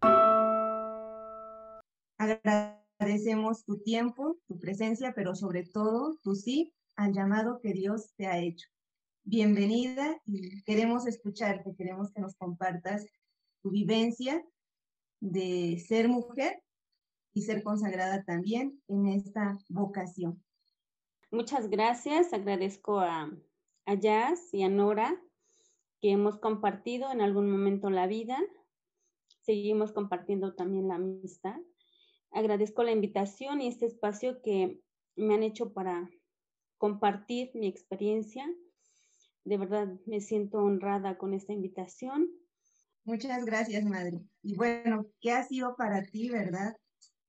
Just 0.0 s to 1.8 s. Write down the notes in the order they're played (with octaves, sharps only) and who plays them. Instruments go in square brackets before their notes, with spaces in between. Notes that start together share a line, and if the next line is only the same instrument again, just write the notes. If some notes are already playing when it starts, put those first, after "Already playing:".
[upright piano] A3 E5 C#6 E6